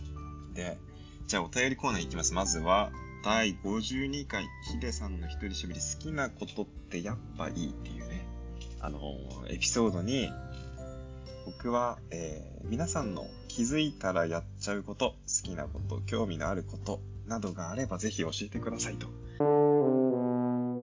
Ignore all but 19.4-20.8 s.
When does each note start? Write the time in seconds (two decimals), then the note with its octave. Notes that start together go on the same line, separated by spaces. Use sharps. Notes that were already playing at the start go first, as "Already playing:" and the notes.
Already playing: D3
19.81 C3
20.10 B2